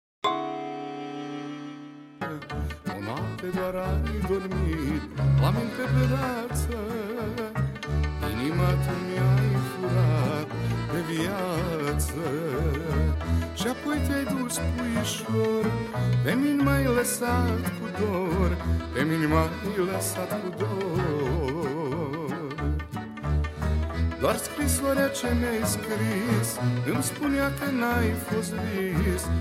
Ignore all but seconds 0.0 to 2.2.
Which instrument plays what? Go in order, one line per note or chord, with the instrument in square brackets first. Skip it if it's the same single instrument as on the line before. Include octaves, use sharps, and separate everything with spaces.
[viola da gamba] D3 C4 [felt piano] E4 C#6 [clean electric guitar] G#4 F#5 [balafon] C6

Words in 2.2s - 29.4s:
O noapte doar ai dormit La minte pe brață Inima tu mi-ai furat pe viață. Și apoi te-ai dus puișor Pe mine m-ai lăsat cu dor Pe mine m-ai lăsat cu dor doar scrisoarea ce mi-ai scris Îmi spunea că n-ai fost vis